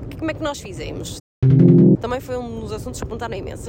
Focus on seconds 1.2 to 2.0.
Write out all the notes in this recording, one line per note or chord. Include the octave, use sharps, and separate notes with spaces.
C3
D#3
F3
D#3
G3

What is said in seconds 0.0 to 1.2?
como é que nós fizemos?